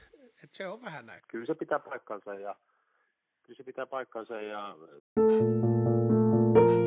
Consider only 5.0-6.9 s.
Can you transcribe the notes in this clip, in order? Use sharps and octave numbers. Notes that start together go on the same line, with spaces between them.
A3 A4
A#2
A#2
A#2
A3
A#2
F3 A#4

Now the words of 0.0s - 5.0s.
Et se on vähän näin. Kyllä se pitää paikkansa ja kyllä se pitää paikkansa ja